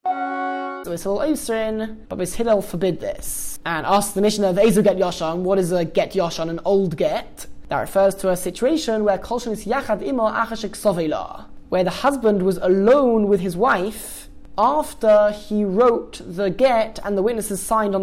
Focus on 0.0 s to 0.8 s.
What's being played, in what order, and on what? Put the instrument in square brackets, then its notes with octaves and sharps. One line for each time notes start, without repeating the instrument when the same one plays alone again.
[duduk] C#4 [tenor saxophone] F#4 [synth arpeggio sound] F#5